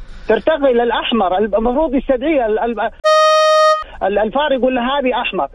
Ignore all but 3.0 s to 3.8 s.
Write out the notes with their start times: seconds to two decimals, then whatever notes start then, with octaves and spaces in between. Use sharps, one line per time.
3.05 D#5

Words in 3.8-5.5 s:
ال- الفار يقول له هذه أحمر.